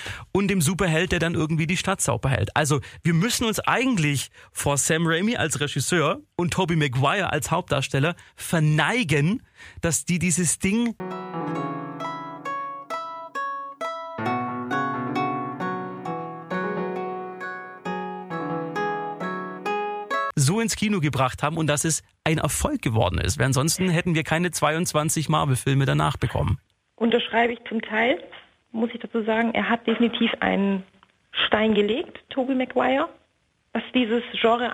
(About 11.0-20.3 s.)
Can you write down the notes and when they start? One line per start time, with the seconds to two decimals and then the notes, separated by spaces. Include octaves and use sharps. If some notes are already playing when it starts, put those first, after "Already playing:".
Already playing: E3 F#3
11.11 E5 B5
11.33 E3
11.40 D3
11.47 E3
11.55 C#3 C#5
12.00 E5 B5
12.45 C#5
12.90 E5 B5
13.35 C#5
13.81 E5 B5
14.18 A2
14.25 B2 F#4
14.48 B2
14.71 C#3 C#5 F#5
14.94 B2
15.07 D3
15.15 C#3 F#4
15.60 F#3 C#5 F#5
16.05 E3 F#4
16.50 F#3 C#5 F#5
16.63 G#3
16.77 F#3
16.96 F#4
17.41 C#5 F#5
17.85 F#3 G#4
18.30 E3 C#5 E5
18.40 D3
18.50 E3
18.76 G#3 G#4
19.20 F#3 C#5 E5
19.65 G#3 G#4
20.11 C#5 E5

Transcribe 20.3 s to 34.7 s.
so ins Kino gebracht haben und dass es ein Erfolg geworden ist. Weil ansonsten hätten wir keine 22 Marvel-Filme danach bekommen. Unterschreibe ich zum Teil, muss ich dazu sagen, er hat definitiv einen Stein gelegt, Tobey Maguire, was dieses Genre